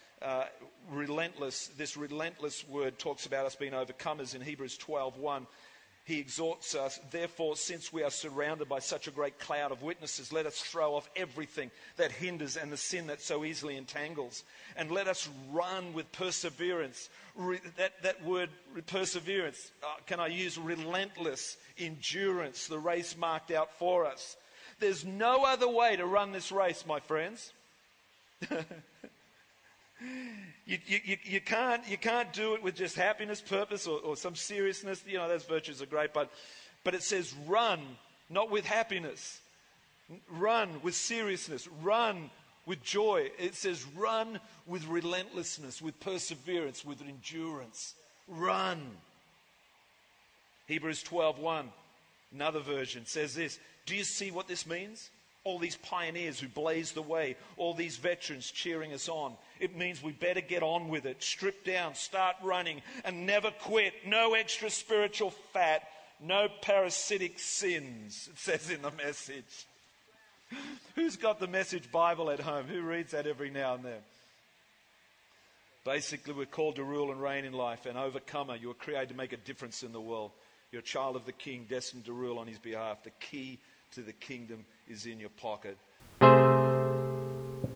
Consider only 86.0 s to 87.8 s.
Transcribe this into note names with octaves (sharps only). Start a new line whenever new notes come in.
C3 A3 G#4 C5 E5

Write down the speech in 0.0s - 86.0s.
uh, relentless. This relentless word talks about us being overcomers in Hebrews 12:1 he exhorts us, therefore, since we are surrounded by such a great cloud of witnesses, let us throw off everything that hinders and the sin that so easily entangles. And let us run with perseverance. Re- that, that word, perseverance, uh, can I use relentless endurance, the race marked out for us. There's no other way to run this race, my friends. You, you, you, can't, you can't do it with just happiness, purpose, or, or some seriousness. You know, those virtues are great, but, but it says run, not with happiness. Run with seriousness. Run with joy. It says run with relentlessness, with perseverance, with endurance. Run. Hebrews 12:1, another version says this. Do you see what this means? All these pioneers who blazed the way, all these veterans cheering us on. It means we better get on with it, strip down, start running, and never quit. No extra spiritual fat, no parasitic sins, it says in the message. Who's got the message Bible at home? Who reads that every now and then? Basically, we're called to rule and reign in life, an overcomer. You were created to make a difference in the world. You're a child of the King, destined to rule on his behalf. The key to the kingdom is in your pocket.